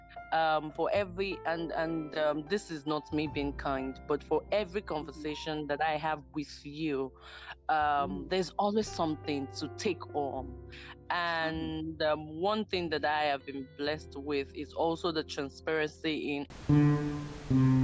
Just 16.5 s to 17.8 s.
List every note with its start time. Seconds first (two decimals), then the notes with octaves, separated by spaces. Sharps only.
16.69 D3
17.50 C3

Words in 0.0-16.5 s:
um, for every and and um, this is not me being kind, but for every conversation that I have with you, um, mm. there's always something to take on. And um, one thing that I have been blessed with is also the transparency in